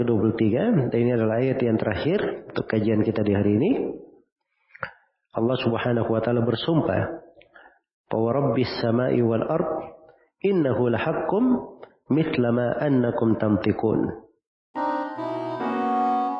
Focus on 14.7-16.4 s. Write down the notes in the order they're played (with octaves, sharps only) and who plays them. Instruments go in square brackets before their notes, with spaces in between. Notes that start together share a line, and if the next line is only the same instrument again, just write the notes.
[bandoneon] C4 D4 D#4 [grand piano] A#5
[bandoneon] B2 D#4 E4
[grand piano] A#3 F#4 [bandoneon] B3 C#4